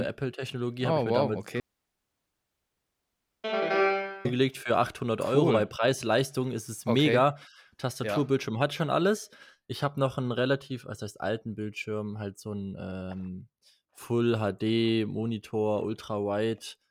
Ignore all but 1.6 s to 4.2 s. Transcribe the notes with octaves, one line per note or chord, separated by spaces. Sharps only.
A3
G3
E3
G3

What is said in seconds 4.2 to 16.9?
zugelegt für 800 cool. Euro. Bei Preis-Leistung ist es okay. mega. Tastaturbildschirm ja. hat schon alles. Ich habe noch einen relativ, was heißt alten Bildschirm, halt so einen ähm, Full HD Monitor, Ultra Wide.